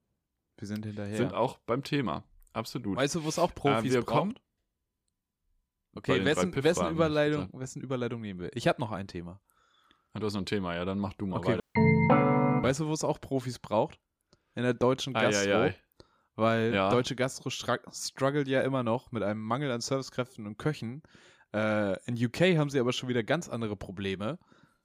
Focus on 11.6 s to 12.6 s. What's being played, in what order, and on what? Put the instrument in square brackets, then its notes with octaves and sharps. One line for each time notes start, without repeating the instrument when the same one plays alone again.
[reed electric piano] G2 C#3 E3 [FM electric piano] A3 A#5 C7
[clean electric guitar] C2 D3 B3 [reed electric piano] C#5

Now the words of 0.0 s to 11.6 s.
wir sind hinterher. sind auch beim Thema. Absolut. weißt du, wo es auch Profis kommen- Bei Okay, wessen, wessen, Überleitung, wessen Überleitung nehmen wir? Ich habe noch ein Thema. Ah, Du hast noch ein Thema, ja, dann mach du mal Okay, weiter.